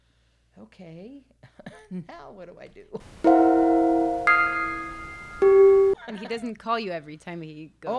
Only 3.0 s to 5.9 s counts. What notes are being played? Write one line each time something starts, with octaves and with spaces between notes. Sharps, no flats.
E4 A#4 C5 F5 F#5
D#6 F6 G#6 C7
G4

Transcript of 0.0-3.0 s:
okay, now what do I do?